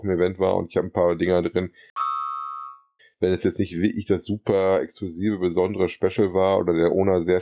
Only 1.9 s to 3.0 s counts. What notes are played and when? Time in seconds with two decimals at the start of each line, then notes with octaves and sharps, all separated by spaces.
1.96 C#6 D#6 E6